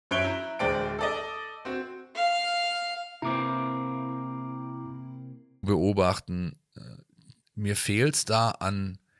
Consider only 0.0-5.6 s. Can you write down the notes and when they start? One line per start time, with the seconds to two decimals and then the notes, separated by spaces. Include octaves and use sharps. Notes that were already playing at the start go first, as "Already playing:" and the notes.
0.11 F#2 C#5 E5 F#6 D7 G7
0.24 E4 A#5
0.59 D1 G#3 C5 D5 G5 D7
0.99 A4 D5 D#5
1.65 C4 F#4
2.15 F5
3.22 C3 A#3 C4 E4 A#5 D6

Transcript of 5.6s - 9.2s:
beobachten. Äh, mir fehlt's da an